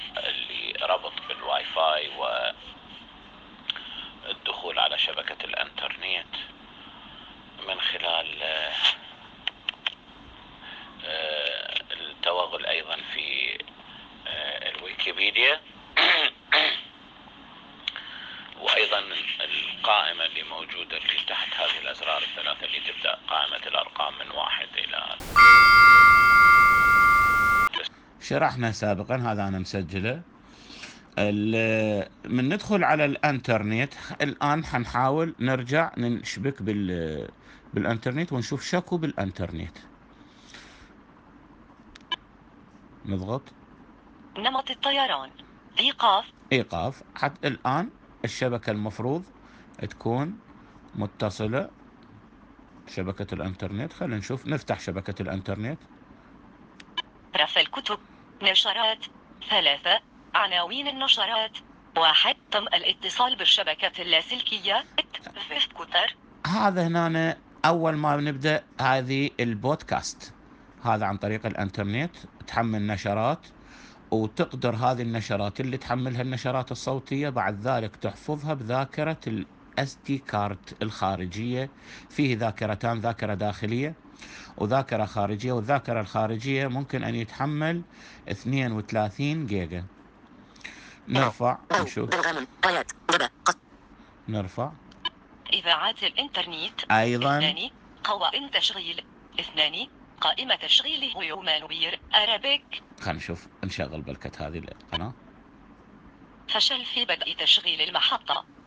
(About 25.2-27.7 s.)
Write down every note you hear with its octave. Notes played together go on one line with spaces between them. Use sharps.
D6 F6 C7 C#7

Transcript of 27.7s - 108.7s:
تسعه. شرحنا سابقا هذا أنا مسجله. ال- من ندخل على الانترنت الآن حنحاول نرجع نشبك بال بالانترنت ونشوف شكو بالانترنت. نضغط. نمط الطيران. إيقاف. إيقاف. حتى الآن الشبكة المفروض تكون متصلة شبكة الانترنت. خلينا نشوف. نفتح شبكة الانترنت. رف الكتب. نشرات ثلاثة عناوين النشرات. واحد تم الاتصال بالشبكة اللاسلكية. فيف كتر هذا هنا أول ما نبدأ هذه البودكاست. هذا عن طريق الإنترنت. تحمل نشرات وتقدر هذه النشرات اللي تحملها النشرات الصوتية بعد ذلك تحفظها بذاكرة ال SD card الخارجية. فيه ذاكرتان ذاكرة داخلية وذاكرة خارجية والذاكرة الخارجية ممكن أن يتحمل 32 جيجا. نرفع نشوف. نرفع. إذاعات الإنترنت. أيضا. اثنان قوائم تشغيل. اثنان قائمة تشغيل هيومان وير أرابيك خلينا نشوف. نشغل بلكت هذه القناة. فشل في بدء تشغيل المحطة.